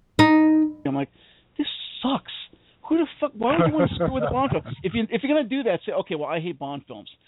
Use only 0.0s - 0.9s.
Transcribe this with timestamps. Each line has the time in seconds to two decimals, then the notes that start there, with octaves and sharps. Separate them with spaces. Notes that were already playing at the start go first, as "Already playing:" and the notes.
0.19 D#4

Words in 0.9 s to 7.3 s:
I'm like, this sucks. Who the fuck? Why would you want to screw with a Bond film? If you if you're gonna do that, say okay. Well, I hate Bond films.